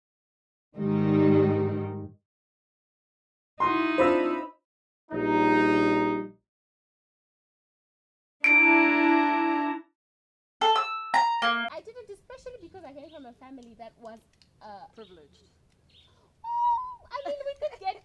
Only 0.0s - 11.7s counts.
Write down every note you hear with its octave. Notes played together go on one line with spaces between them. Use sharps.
G#2 D#3 G3 D#4
D#4 E4 F#4 C6
C4 D4 F4 C5 B5 E6
A#1 G3 D#4
D4 E4 A#5 D7
A4
E6
A#5
A#3